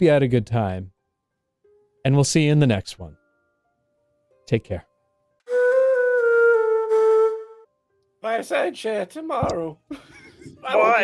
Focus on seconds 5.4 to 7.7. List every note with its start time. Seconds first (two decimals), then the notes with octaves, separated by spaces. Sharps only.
5.48 B4
5.72 C5
5.95 B4
6.19 A#4
6.54 A4
6.89 A4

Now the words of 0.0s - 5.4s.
you had a good time. And we'll see you in the next one. Take care.